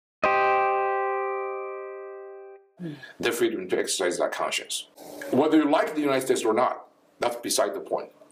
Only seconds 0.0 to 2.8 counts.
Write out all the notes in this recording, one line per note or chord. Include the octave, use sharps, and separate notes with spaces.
G4 C5 D#5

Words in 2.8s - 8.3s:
the freedom to exercise that conscience. Whether you like the United States or not, that's beside the point.